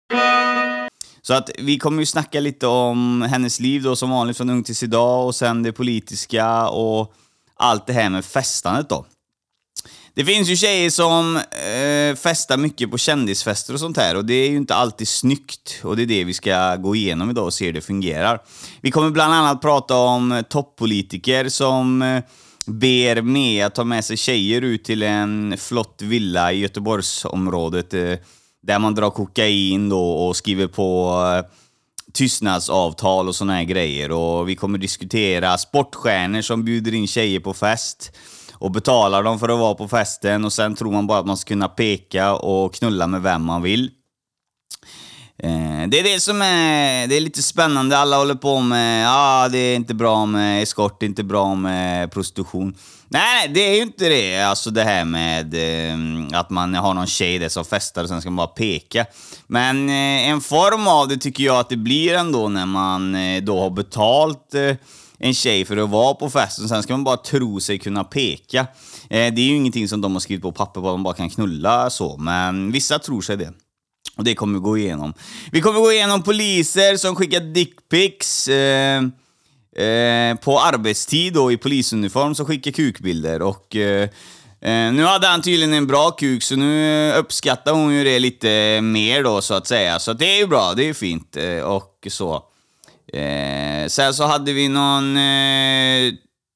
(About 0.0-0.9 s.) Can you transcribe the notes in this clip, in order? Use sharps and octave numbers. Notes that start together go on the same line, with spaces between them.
B3 D#5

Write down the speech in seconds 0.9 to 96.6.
Så att vi kommer ju snacka lite om hennes liv då som vanligt från ung tills idag och sen det politiska och allt det här med festandet då. Det finns ju tjejer som eh, festar mycket på kändisfester och sånt här och det är ju inte alltid snyggt. Och det är det vi ska gå igenom idag och se hur det fungerar. Vi kommer bland annat prata om eh, toppolitiker som eh, ber Mea ta med sig tjejer ut till en flott villa i Göteborgsområdet eh, där man drar kokain då och skriver på eh, tystnadsavtal och såna här grejer. Och vi kommer diskutera sportstjärnor som bjuder in tjejer på fest och betalar dem för att vara på festen och sen tror man bara att man ska kunna peka och knulla med vem man vill. Eh, det är det som är, det är lite spännande. Alla håller på med, ja ah, det är inte bra med eskort, det är inte bra med prostitution. Nej, det är ju inte det. Alltså det här med eh, att man har någon tjej där som festar och sen ska man bara peka. Men eh, en form av det tycker jag att det blir ändå när man eh, då har betalt eh, en tjej för att vara på festen, sen ska man bara tro sig kunna peka. Eh, det är ju ingenting som de har skrivit på papper på att man bara kan knulla så, men vissa tror sig det. Och det kommer vi gå igenom. Vi kommer gå igenom poliser som skickar dickpics eh, eh, på arbetstid då i polisuniform som skickar kukbilder och eh, eh, nu hade han tydligen en bra kuk så nu eh, uppskattar hon ju det lite mer då så att säga. Så det är ju bra, det är ju fint eh, och så. Eh, sen så hade vi någon eh,